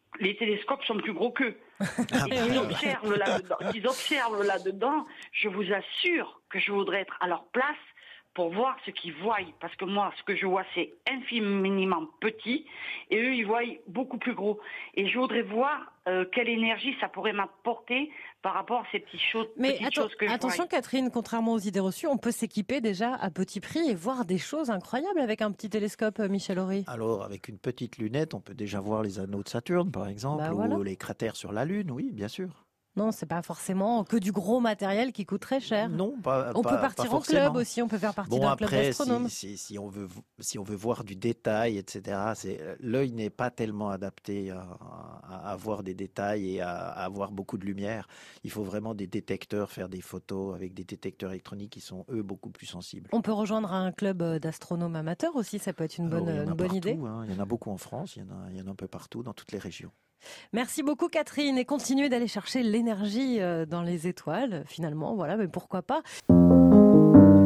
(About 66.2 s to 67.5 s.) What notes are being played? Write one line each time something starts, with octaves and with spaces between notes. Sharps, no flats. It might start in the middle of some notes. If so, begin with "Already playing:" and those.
F2
C4
G#3
D#3
G2